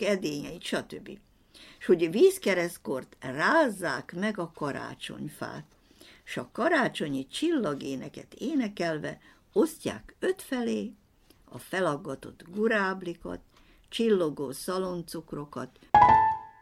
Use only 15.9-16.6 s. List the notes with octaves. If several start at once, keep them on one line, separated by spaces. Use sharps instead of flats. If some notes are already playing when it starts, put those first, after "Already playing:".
G#5
B5
A5